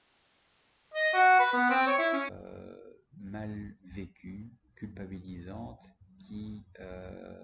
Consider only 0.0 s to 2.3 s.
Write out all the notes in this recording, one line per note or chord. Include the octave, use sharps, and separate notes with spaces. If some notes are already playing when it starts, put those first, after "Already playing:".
D#5
F#4
B4
B3
C4
C#5
E4
C#4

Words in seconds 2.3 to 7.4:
mal vécue, culpabilisante, qui